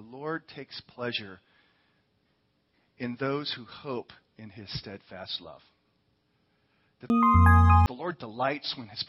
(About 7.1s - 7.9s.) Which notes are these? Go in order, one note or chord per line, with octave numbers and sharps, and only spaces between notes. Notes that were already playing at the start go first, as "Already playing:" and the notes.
Already playing: A#3 D#6
C6
F2
G#5
D#6